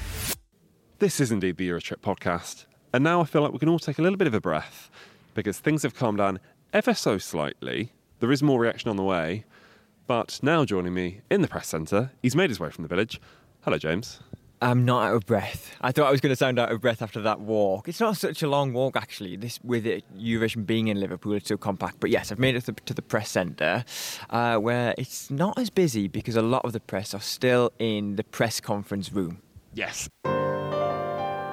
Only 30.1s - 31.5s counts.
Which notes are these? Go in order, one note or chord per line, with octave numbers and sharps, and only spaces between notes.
G2 D3 G3 A#3 C5
D5
F5
D5
G5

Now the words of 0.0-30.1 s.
This is indeed the Eurotrip Podcast. And now I feel like we can all take a little bit of a breath because things have calmed down ever so slightly there is more reaction on the way. But now joining me in the press centre, he's made his way from the village. Hello, James. I'm not out of breath. I thought I was going to sound out of breath after that walk. It's not such a long walk, actually. This with it, Eurovision being in Liverpool, it's so compact. But yes, I've made it to the press centre, uh, where it's not as busy because a lot of the press are still in the press conference room. Yes.